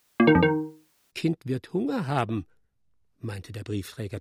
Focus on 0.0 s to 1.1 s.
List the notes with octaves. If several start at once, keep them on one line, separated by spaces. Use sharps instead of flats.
A#2
D#3
F2
D#3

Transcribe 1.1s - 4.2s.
Kind wird Hunger haben, meinte der Briefträger